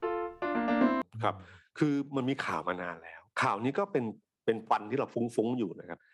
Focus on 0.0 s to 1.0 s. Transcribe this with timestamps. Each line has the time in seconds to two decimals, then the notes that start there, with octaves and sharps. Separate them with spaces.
0.02 F4 A4
0.42 D4 F4
0.55 A#3 D4
0.68 A#3 D4
0.81 C4 E4